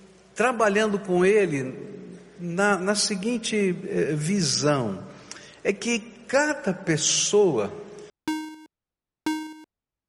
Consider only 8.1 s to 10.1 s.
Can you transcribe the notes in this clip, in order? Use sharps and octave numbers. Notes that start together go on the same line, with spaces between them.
D#4
D#4